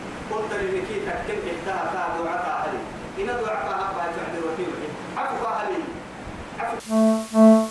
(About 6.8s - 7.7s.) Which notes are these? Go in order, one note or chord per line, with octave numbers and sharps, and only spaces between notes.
A3
A3